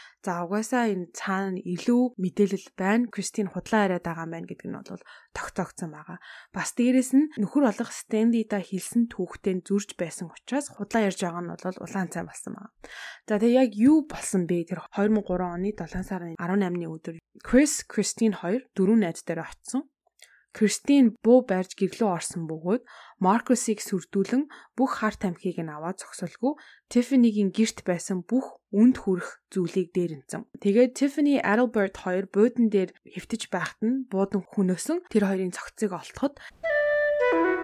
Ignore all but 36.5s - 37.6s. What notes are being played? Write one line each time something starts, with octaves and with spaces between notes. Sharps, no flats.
E5
D5
B4
E4
F#4